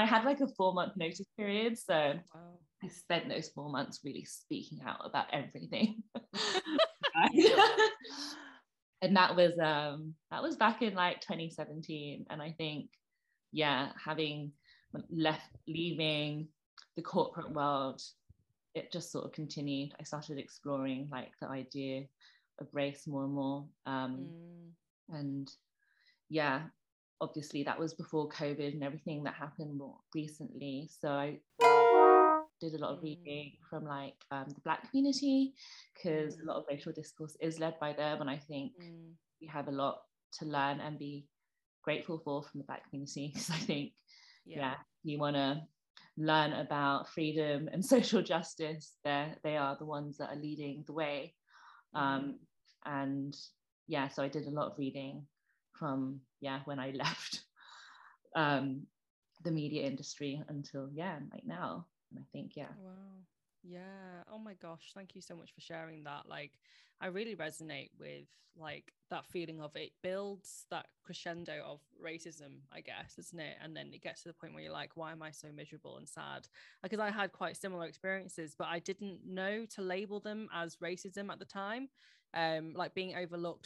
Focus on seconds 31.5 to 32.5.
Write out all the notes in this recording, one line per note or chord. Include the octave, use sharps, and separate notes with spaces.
D3 A#4 B4 F5
D#4 F#4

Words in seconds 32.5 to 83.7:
did a lot of mm. reading from like um, the black community because mm. a lot of racial discourse is led by them and i think mm. we have a lot to learn and be grateful for from the black community because i think yeah, yeah you want to learn about freedom and social justice they they are the ones that are leading the way um, mm. and yeah so i did a lot of reading from yeah when i left um, the media industry until yeah right now. And i think yeah. Wow. Yeah. Oh my gosh. Thank you so much for sharing that. Like i really resonate with like that feeling of it builds that crescendo of racism i guess isn't it? And then it gets to the point where you're like why am i so miserable and sad? Because i had quite similar experiences but i didn't know to label them as racism at the time um like being overlooked